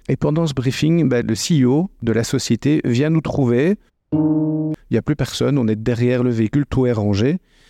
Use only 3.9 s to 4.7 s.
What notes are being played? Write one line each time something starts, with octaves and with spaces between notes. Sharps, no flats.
D#3 D4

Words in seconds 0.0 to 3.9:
Et pendant ce briefing, ben, le CEO de la société vient nous trouver.